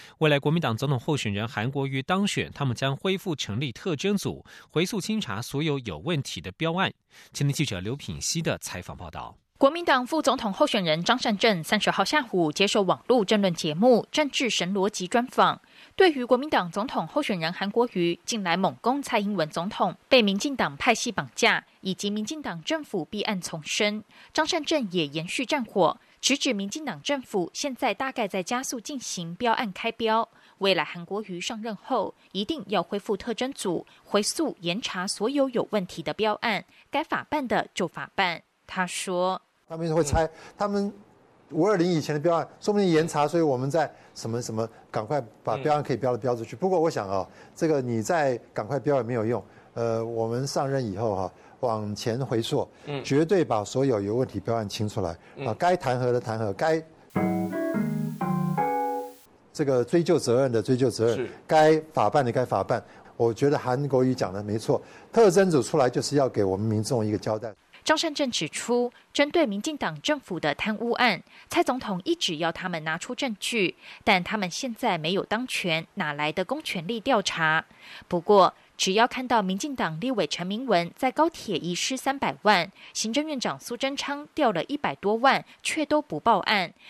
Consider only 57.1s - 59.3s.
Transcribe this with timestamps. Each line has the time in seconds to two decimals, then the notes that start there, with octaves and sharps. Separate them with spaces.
57.16 G#2 F#3 E4 G#4 D#5 F#5
57.50 D4 E4 F#4
57.74 D#2 G#3 A#3 G#4
58.21 D#2 F#3 F4 G5 C6
58.58 C#4 G4 G#4 B4 F#5 G#5